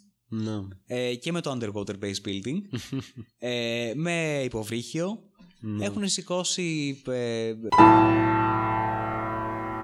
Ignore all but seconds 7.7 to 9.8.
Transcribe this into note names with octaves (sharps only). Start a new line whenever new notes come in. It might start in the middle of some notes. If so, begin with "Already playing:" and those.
B5
B1 A2 E3 A5